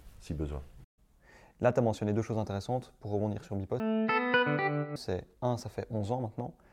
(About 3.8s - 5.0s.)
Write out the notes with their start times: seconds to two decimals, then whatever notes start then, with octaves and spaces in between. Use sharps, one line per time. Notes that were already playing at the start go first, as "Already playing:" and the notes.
Already playing: A3
4.09 B3 A4
4.34 B4
4.46 D3
4.59 G4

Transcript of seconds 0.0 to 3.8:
si besoin. Là, tu as mentionné deux choses intéressantes pour rebondir sur Bipos.